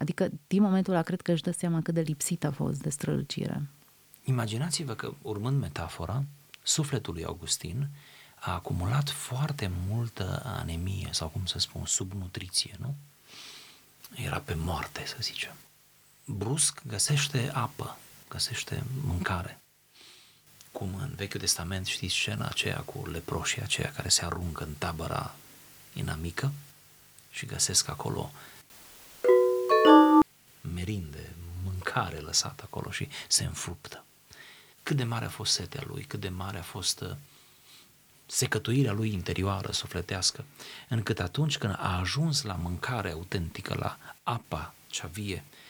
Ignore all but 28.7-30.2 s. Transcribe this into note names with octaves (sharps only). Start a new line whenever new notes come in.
F#4 B4
A4 D#5 C#6
D#4 C5 D5 A5 D6